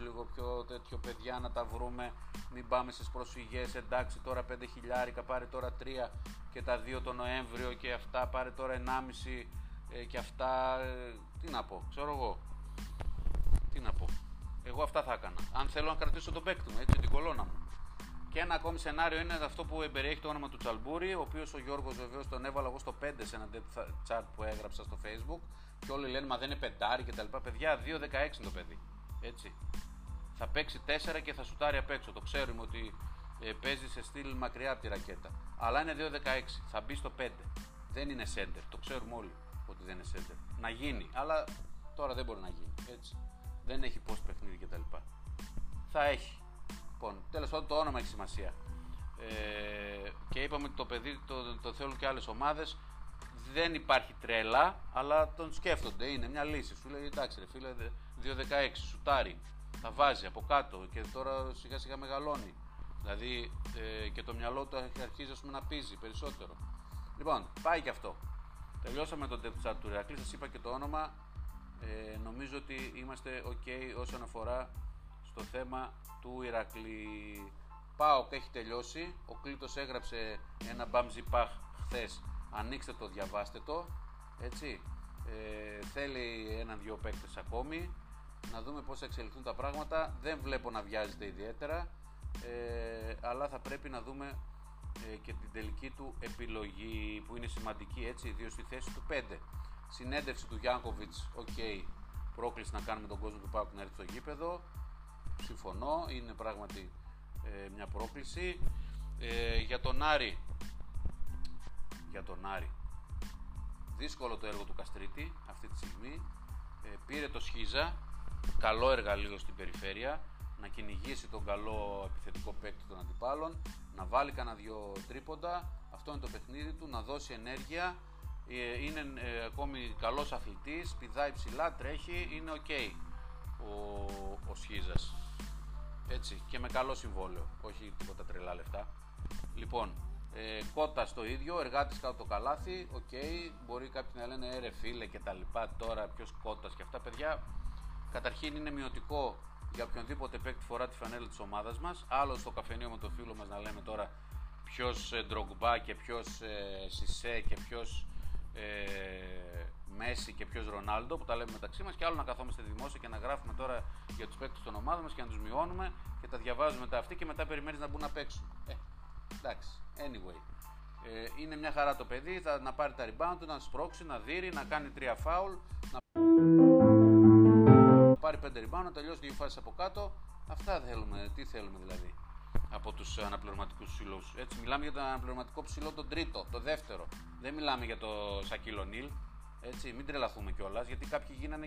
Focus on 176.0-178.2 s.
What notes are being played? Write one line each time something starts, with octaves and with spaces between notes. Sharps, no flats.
E4
E3
C4
A2
E4
A2
A3
C3
C4